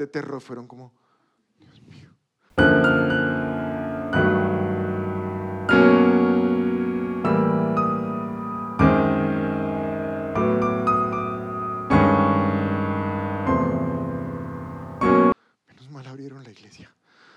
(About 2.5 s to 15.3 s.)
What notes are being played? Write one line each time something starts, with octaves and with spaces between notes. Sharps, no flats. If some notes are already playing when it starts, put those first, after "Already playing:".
F#2 D3 F3 A#3 F#6
F6
F#6
G2 D#3 F#3 A3 F#6
B2 F#3 A#3 C#4 F6
A2 E3 G3 A#3 E6
D#6
F#2 D#3 G#3 C4 D6
A2 F#3 B3 D6
D6
D#6
D6
G2 D#3 G#3 C#4 C#6
E2 C3 F3 A3 C6
B2 F#3 A#3 C#4 C#6